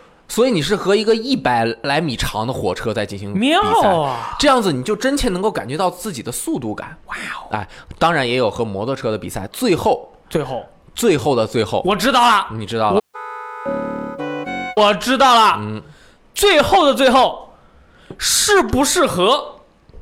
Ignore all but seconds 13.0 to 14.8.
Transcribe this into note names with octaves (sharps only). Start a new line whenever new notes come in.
G#4 A4 B4
D1 C#5
D3 C4 F#4 B4
F#1 F4 C5 F#5